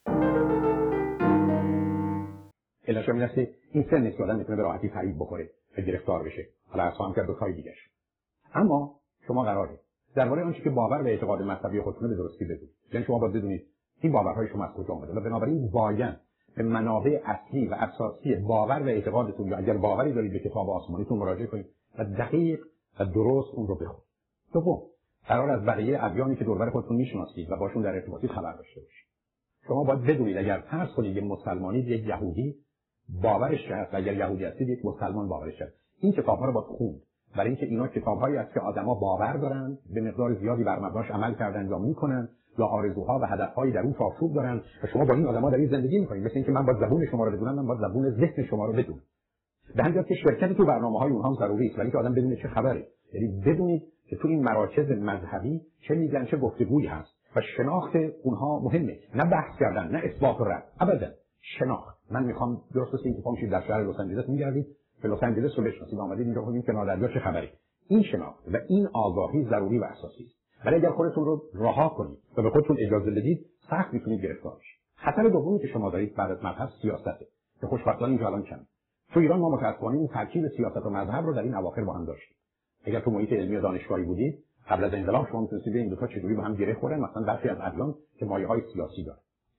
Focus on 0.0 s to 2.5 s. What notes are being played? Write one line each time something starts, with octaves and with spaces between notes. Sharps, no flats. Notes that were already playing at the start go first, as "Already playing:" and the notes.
C2 C3 D#3 D5
C5
A#4
A4
A4
G4
G2 D#3 F4
D#4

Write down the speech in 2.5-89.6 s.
علتش این است که این سن نیست آدم می‌تونه به راحتی فریب بخوره و گرفتار بشه. حالا اصلا هم کرد کاری دیگه اما شما قراره درباره آنچه که باور و اعتقاد مذهبی خودتون به درستی بدونید. یعنی شما باید بدونید این باورهای شما از کجا آمده و بنابراین باید به منابع اصلی و اساسی باور و اعتقادتون یا اگر باوری دارید به کتاب آسمانیتون مراجعه کنید و دقیق و درست اون رو بخونید. دوم قرار از بقیه ادیانی که دوربر خودتون می‌شناسید و باشون در ارتباطی خبر داشته باشید. شما باید بدونید اگر فرض کنید یک مسلمانی یک یهودی باورش هست و اگر یهودی هستید یک مسلمان باورش هست. این کتاب ها رو باید خوند. برای اینکه اینا کتابهایی است که آدما باور دارن به مقدار زیادی بر مبناش عمل کردن یا می‌کنن یا آرزوها و هدفهایی در اون چارچوب دارن و شما با این آدما در این زندگی می‌کنید. مثل اینکه من با زبون شما رو بدونم من با زبون ذهن شما رو بدونم. به همین که شرکت تو برنامه های اونها هم ضروری است. ولی که آدم بدونه چه خبره. یعنی بدونید که تو این مراکز مذهبی چه میگن چه گفتگویی هست. و شناخت اونها مهمه. نه بحث کردن نه اثبات و رد. ابدا. شناخت. من می‌خوام درست مثل اینکه پامشید در شهر لس آنجلس میگردید. به لس آنجلس رو بشناسید. آمدید اینجا کنید کنار دریا چه خبری؟ این شناخت و این آگاهی ضروری و اساسی است. ولی اگر خودتون رو رها کنید و به خودتون اجازه بدید سخت می‌تونید گرفتار بشید. خطر دومی که شما دارید بعد از مذهب سیاسته. که خوشبختانه اینجا الان کم تو ایران ما متاسفانه این ترکیب سیاست و مذهب رو در این اواخر با هم داشتیم. اگر تو محیط علمی و دانشگاهی بودید قبل از انقلاب شما می‌تونستید این دو تا چجوری با هم گره خورن مثلا برخی از ادیان که مایه های سیاسی داره